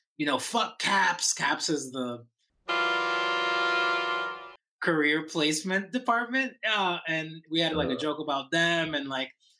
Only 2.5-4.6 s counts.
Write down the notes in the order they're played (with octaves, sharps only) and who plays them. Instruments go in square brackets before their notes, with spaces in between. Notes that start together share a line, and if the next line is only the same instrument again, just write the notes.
[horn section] E3 F#3 F4 A#4 D5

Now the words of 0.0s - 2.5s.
you know, fuck Caps. Caps is the